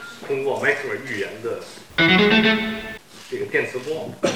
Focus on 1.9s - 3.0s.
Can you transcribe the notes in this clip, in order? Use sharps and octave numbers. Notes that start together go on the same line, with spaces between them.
E3
F#3
G#3
A3
A3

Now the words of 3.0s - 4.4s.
这个电磁波，